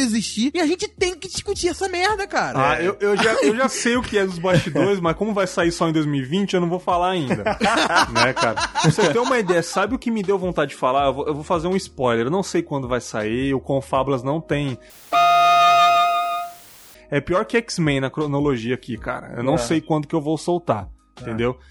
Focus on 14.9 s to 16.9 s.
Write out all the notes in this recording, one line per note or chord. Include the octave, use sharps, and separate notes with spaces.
F5 D#6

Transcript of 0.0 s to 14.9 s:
existir e a gente tem que discutir essa merda, cara. Ah, eu, eu, já, eu já sei o que é dos bastidores, mas como vai sair só em 2020, eu não vou falar ainda. né, cara? Pra você ter uma ideia, sabe o que me deu vontade de falar? Eu vou, eu vou fazer um spoiler. Eu não sei quando vai sair, o Confablas não tem.